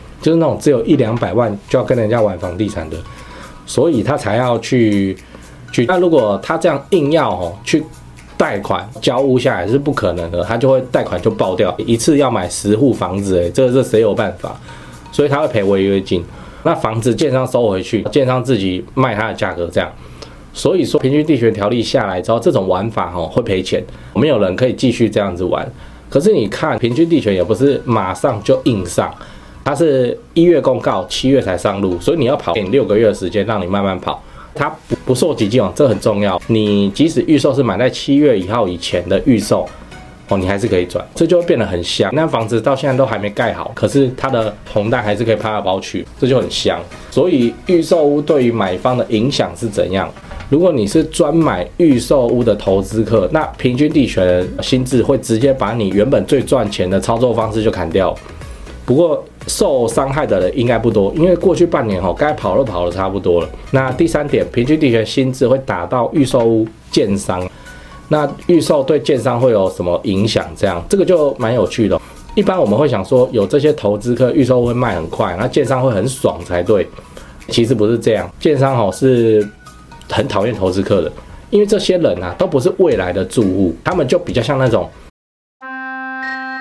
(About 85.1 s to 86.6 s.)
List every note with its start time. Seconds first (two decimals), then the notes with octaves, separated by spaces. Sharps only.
85.62 C4
86.23 A#6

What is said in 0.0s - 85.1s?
就是那种只有一两百万就要跟人家玩房地产的，所以他才要去去。那如果他这样硬要哦去贷款交屋下来是不可能的，他就会贷款就爆掉，一次要买十户房子，诶，这个是谁有办法？所以他会赔违约金。那房子建商收回去，建商自己卖它的价格这样，所以说平均地权条例下来之后，这种玩法哈会赔钱，没有人可以继续这样子玩。可是你看平均地权也不是马上就硬上，它是一月公告，七月才上路，所以你要跑给你六个月的时间让你慢慢跑，它不不溯及既往，这很重要。你即使预售是买在七月一号以前的预售。哦，你还是可以转，这就会变得很香。那房子到现在都还没盖好，可是它的红蛋还是可以拍到包去，这就很香。所以预售屋对于买方的影响是怎样？如果你是专买预售屋的投资客，那平均地权心智会直接把你原本最赚钱的操作方式就砍掉。不过受伤害的人应该不多，因为过去半年哈，该跑都跑的差不多了。那第三点，平均地权心智会打到预售屋建商。那预售对建商会有什么影响？这样这个就蛮有趣的。一般我们会想说，有这些投资客预售会卖很快，那建商会很爽才对。其实不是这样，建商哦是很讨厌投资客的，因为这些人啊都不是未来的住户，他们就比较像那种